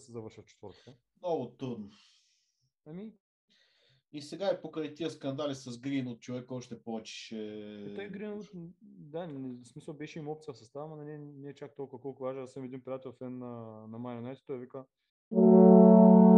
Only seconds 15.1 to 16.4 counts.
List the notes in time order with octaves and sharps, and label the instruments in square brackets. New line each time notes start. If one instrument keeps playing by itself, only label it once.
[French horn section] F#3 A3